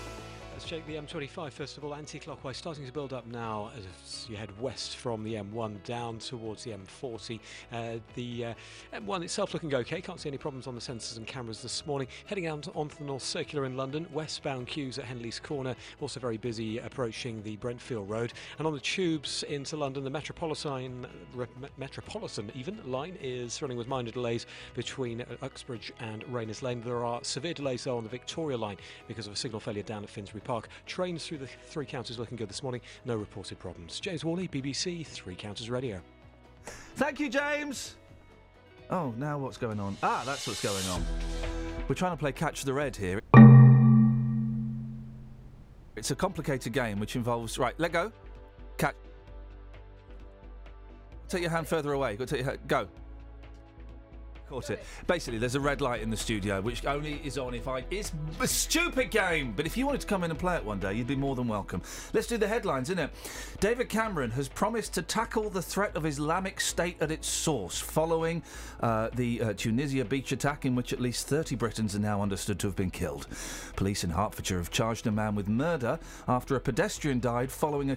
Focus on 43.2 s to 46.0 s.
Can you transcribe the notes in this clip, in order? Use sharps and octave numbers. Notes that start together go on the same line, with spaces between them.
C3 A3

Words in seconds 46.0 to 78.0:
It's a complicated game which involves. Right, let go. Catch. Take your hand further away. Go, take your hand. Go. Caught it. Basically, there's a red light in the studio which only is on if I. It's a stupid game, but if you wanted to come in and play it one day, you'd be more than welcome. Let's do the headlines, innit? David Cameron has promised to tackle the threat of Islamic State at its source following uh, the uh, Tunisia beach attack, in which at least 30 Britons are now understood to have been killed. Police in Hertfordshire have charged a man with murder after a pedestrian died following a